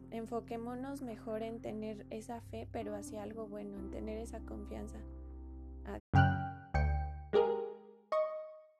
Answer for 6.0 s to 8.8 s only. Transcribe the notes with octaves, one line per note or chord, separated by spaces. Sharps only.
F#2 C#3 G5 F6 F#6
D2 G5 C#7
G#3 G4 G#4 A#4
D#5 C#6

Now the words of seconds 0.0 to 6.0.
enfoquémonos mejor en tener esa fe, pero hacia algo bueno, en tener esa confianza a